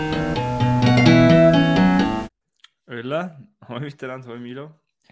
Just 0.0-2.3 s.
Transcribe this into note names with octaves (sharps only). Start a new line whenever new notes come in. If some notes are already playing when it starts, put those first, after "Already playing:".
Already playing: D#3
E2
B2
B2
B2 F#5
F5
E3 E4 E5
E3
C#4
F#3
A2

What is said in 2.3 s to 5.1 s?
Ölle, hoi miteinander, hoi Milo.